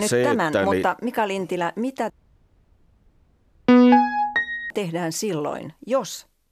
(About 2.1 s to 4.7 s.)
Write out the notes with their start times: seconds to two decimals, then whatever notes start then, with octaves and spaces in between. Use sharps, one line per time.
3.68 B3
3.92 G#5
4.36 A#6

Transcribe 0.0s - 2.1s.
nyt se, tämän, että, mutta Mika Lintilä, mitä